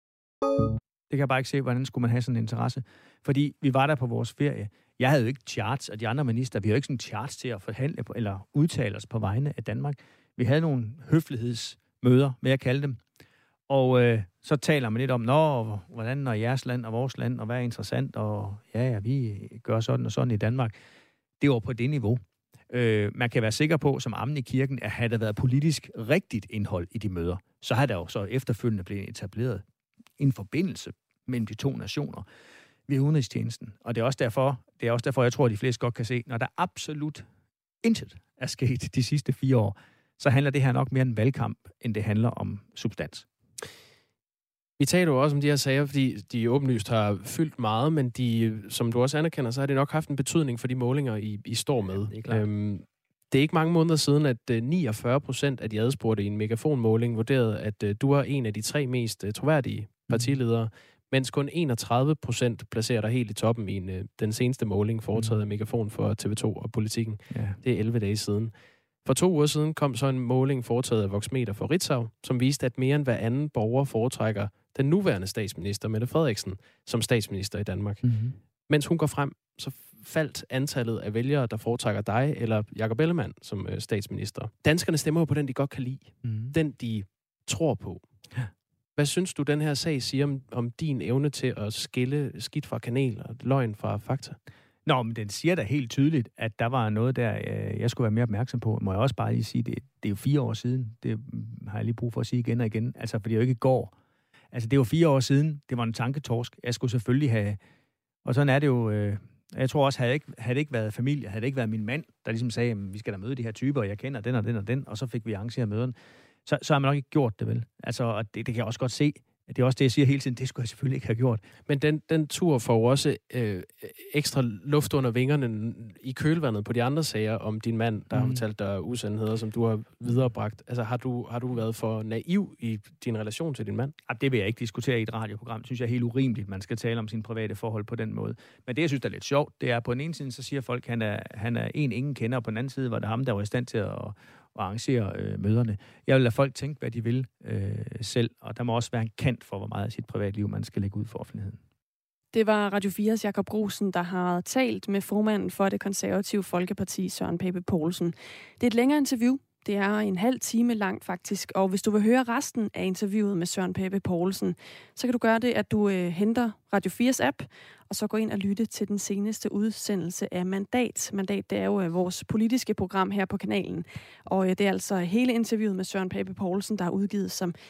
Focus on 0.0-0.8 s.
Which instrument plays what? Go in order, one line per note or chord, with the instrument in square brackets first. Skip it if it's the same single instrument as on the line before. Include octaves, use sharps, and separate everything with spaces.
[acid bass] C#4 [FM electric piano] A4 C#5 D#6
[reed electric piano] C#2 A2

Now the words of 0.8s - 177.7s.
det kan jeg bare ikke se, hvordan skulle man have sådan en interesse. Fordi vi var der på vores ferie. Jeg havde jo ikke charts, og de andre minister, vi havde jo ikke sådan charts til at forhandle på, eller udtale os på vegne af Danmark. Vi havde nogle høflighedsmøder, vil jeg kalde dem. Og øh, så taler man lidt om, Nå, hvordan er jeres land og vores land, og hvad er interessant, og ja, ja, vi gør sådan og sådan i Danmark. Det var på det niveau. Øh, man kan være sikker på, som ammen i kirken, at havde der været politisk rigtigt indhold i de møder, så har der jo så efterfølgende blevet etableret en forbindelse mellem de to nationer ved udenrigstjenesten. Og det er også derfor, det er også derfor, jeg tror, at de fleste godt kan se, når der absolut intet er sket de sidste fire år, så handler det her nok mere om valgkamp, end det handler om substans. Vi taler jo også om de her sager, fordi de åbenlyst har fyldt meget, men de, som du også anerkender, så har det nok haft en betydning for de målinger, I, I står med. Ja, det, er øhm, det er ikke mange måneder siden, at 49 øh, procent af de adspurgte i en megafonmåling vurderede, at øh, du er en af de tre mest øh, troværdige mm. partiledere, mm. mens kun 31 procent placerer dig helt i toppen i en, den seneste måling foretaget mm. af Megafon for TV2 og Politikken. Ja. Det er 11 dage siden. For to uger siden kom så en måling foretaget af Voxmeter for Ritzau, som viste, at mere end hver anden borger foretrækker den nuværende statsminister, Mette Frederiksen, som statsminister i Danmark. Mm-hmm. Mens hun går frem, så faldt antallet af vælgere, der foretrækker dig eller Jakob Ellemann som øh, statsminister. Danskerne stemmer jo på den, de godt kan lide. Mm. Den, de tror på. Ja. Hvad synes du, den her sag siger om, om din evne til at skille skidt fra kanel og løgn fra fakta? Nå, men den siger da helt tydeligt, at der var noget der, øh, jeg skulle være mere opmærksom på. Må jeg også bare lige sige, det, det er jo fire år siden. Det har jeg lige brug for at sige igen og igen. Altså, for det er jo ikke i går. Altså, det var fire år siden. Det var en tanketorsk. Jeg skulle selvfølgelig have... Og sådan er det jo... Øh, jeg tror også, havde det, ikke, havde det ikke været familie, havde det ikke været min mand, der ligesom sagde, at vi skal da møde de her typer, og jeg kender den og den og den, og så fik vi arrangeret møderne, så, så har man nok ikke gjort det vel. Altså, og det, det kan jeg også godt se det er også det, jeg siger hele tiden, det skulle jeg selvfølgelig ikke have gjort. Men den, den tur får jo også øh, ekstra luft under vingerne i kølvandet på de andre sager om din mand, der mm. har fortalt dig usandheder, som du har viderebragt. Altså har du, har du været for naiv i din relation til din mand? Ja, det vil jeg ikke diskutere i et radioprogram. Det synes jeg er helt urimeligt, man skal tale om sine private forhold på den måde. Men det, jeg synes, der er lidt sjovt, det er, at på den ene side, så siger folk, at han er, han er en, ingen kender, og på den anden side var det ham, der var i stand til at og arrangere øh, møderne. Jeg vil lade folk tænke, hvad de vil øh, selv, og der må også være en kant for, hvor meget af sit privatliv, man skal lægge ud for offentligheden. Det var Radio 4's Jakob Grusen, der har talt med formanden for det konservative Folkeparti, Søren Pape Poulsen. Det er et længere interview. Det er en halv time langt faktisk, og hvis du vil høre resten af interviewet med Søren Pape Poulsen, så kan du gøre det, at du øh, henter Radio 4's app, og så gå ind og lytte til den seneste udsendelse af Mandat. Mandat, det er jo øh, vores politiske program her på kanalen, og øh, det er altså hele interviewet med Søren Pape Poulsen, der er udgivet som